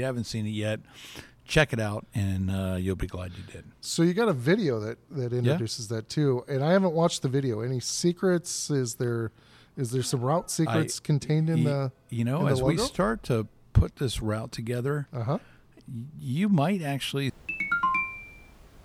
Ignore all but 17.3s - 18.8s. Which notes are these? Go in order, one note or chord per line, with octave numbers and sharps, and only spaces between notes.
E7
C#7
F6
C6
D7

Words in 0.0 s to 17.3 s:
haven't seen it yet. Check it out, and uh, you'll be glad you did. So you got a video that that introduces that too, and I haven't watched the video. Any secrets? Is there is there some route secrets contained in you, the? you know in the as we start to put this route together Uh huh. you might actually